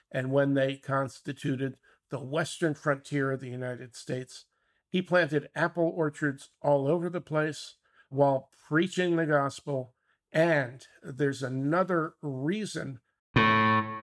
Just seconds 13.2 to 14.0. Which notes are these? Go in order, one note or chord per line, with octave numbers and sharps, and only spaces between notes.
A2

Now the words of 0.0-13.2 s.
and when they constituted the western frontier of the United States. He planted apple orchards all over the place while preaching the gospel. And there's another reason